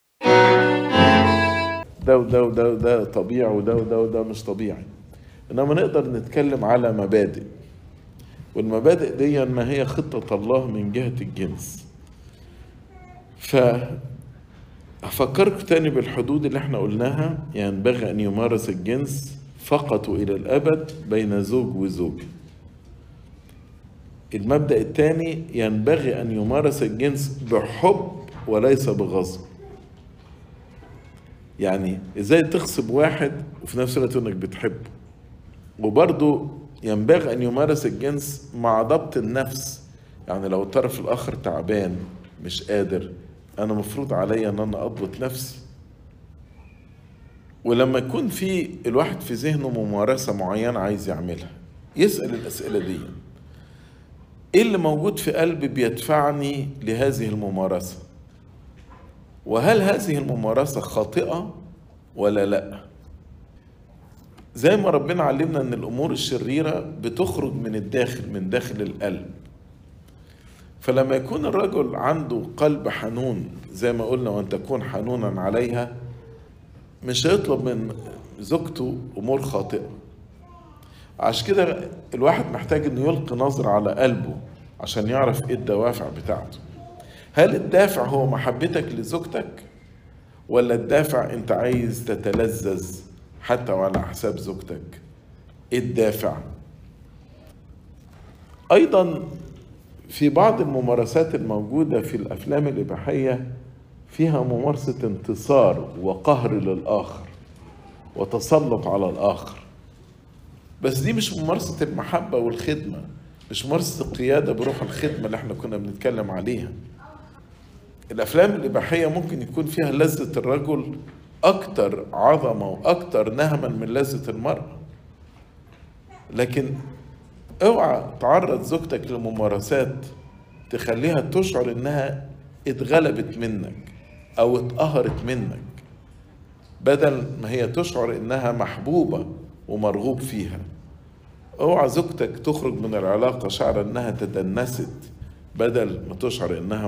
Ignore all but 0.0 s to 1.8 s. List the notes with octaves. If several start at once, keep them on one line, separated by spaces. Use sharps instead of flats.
A#2 F#3 B3 D#4
D4
F#2 C#3 E3 A3 C4 E4
E4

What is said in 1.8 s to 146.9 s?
ده وده وده وده طبيعي وده وده وده مش طبيعي. إنما نقدر نتكلم على مبادئ. والمبادئ دي ما هي خطة الله من جهة الجنس. ف أفكرك تاني بالحدود اللي إحنا قلناها؟ ينبغي أن يمارس الجنس فقط إلى الأبد بين زوج وزوجة المبدأ الثاني ينبغي أن يمارس الجنس بحب وليس بغصب. يعني إزاي تغصب واحد وفي نفس الوقت إنك بتحبه. وبرضه ينبغي أن يمارس الجنس مع ضبط النفس. يعني لو الطرف الآخر تعبان مش قادر أنا مفروض عليا إن أنا أضبط نفسي. ولما يكون في الواحد في ذهنه ممارسة معينة عايز يعملها يسأل الأسئلة دي. إيه اللي موجود في قلبي بيدفعني لهذه الممارسة؟ وهل هذه الممارسة خاطئة ولا لأ؟ زي ما ربنا علمنا إن الأمور الشريرة بتخرج من الداخل من داخل القلب. فلما يكون الرجل عنده قلب حنون زي ما قلنا وأن تكون حنونا عليها مش هيطلب من زوجته أمور خاطئة. عشان كده الواحد محتاج إنه يلقي نظرة على قلبه عشان يعرف إيه الدوافع بتاعته. هل الدافع هو محبتك لزوجتك ولا الدافع أنت عايز تتلذذ حتى وعلى حساب زوجتك؟ إيه الدافع؟ أيضا في بعض الممارسات الموجودة في الأفلام الإباحية فيها ممارسة انتصار وقهر للآخر وتسلط على الآخر. بس دي مش ممارسة المحبة والخدمة مش ممارسة القيادة بروح الخدمة اللي إحنا كنا بنتكلم عليها. الأفلام الإباحية ممكن يكون فيها لذة الرجل أكتر عظمة وأكتر نهما من لذة المرأة. لكن اوعى تعرض زوجتك لممارسات تخليها تشعر انها اتغلبت منك أو اتقهرت منك بدل ما هي تشعر انها محبوبة ومرغوب فيها. اوعى زوجتك تخرج من العلاقة شعر انها تدنست بدل ما تشعر انها